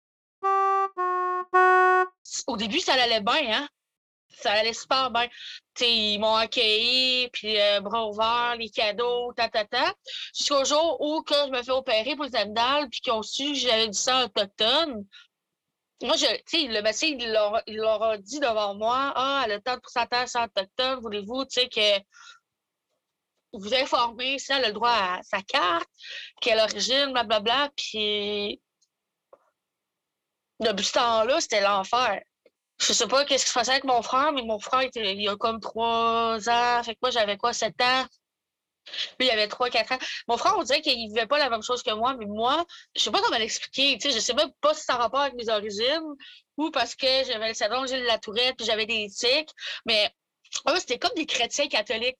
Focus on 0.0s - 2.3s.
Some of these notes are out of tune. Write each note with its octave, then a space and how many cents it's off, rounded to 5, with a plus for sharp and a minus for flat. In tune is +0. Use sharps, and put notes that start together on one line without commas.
G4 -10
F#4 -35
F#4 -5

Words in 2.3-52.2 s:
au début, ça allait bien, hein? Ça allait super bien. ils m'ont accueilli, puis euh, bras ouverts, les cadeaux, ta, ta, ta. Jusqu'au jour où que je me fais opérer pour les amygdales, puis qu'ils ont su que j'avais du sang autochtone. Moi, je, tu sais, le médecin, il leur, il leur a dit devant moi, ah, elle a tant de pourcentage sang autochtone, voulez-vous, tu sais, que vous informez, ça, elle a le droit à sa carte, quelle origine, blablabla, puis depuis ce temps-là, c'était l'enfer je sais pas qu'est-ce qui se passait avec mon frère, mais mon frère, il, y a comme trois ans. Fait que moi, j'avais quoi, sept ans? Lui, il avait trois, quatre ans. Mon frère, on dirait qu'il vivait pas la même chose que moi, mais moi, je sais pas comment l'expliquer. Tu sais, je sais même pas si ça a rapport avec mes origines ou parce que j'avais le salon Gilles Latourette puis j'avais des tics. Mais c'était comme des chrétiens catholiques.